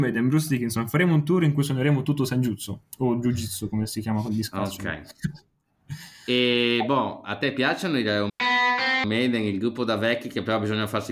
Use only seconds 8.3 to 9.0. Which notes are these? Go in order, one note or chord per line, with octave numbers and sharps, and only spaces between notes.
B3
C4